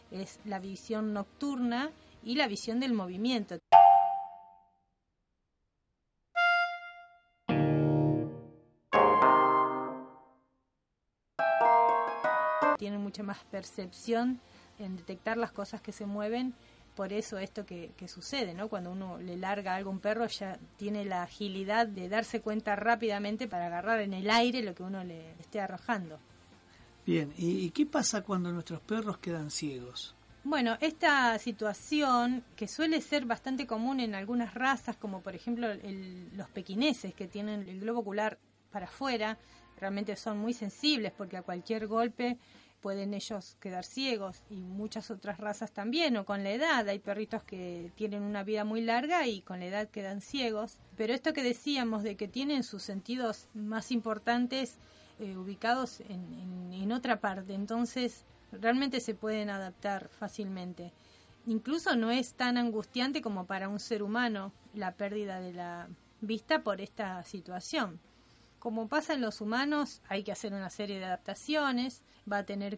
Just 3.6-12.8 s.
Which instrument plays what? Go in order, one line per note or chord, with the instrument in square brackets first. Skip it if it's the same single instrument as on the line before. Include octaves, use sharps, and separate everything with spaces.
[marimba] F5 G5 A5
[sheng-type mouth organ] F5
[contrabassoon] D#2 [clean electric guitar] A#2 A#3 [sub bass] D3
[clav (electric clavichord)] D#2 G#2 C#5 [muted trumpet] C6
[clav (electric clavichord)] C3 D#3
[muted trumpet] C4
[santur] E5 G5 G#5
A#3 C6
C#5
G#5
D#5 F#5 B5
D4 C5 C6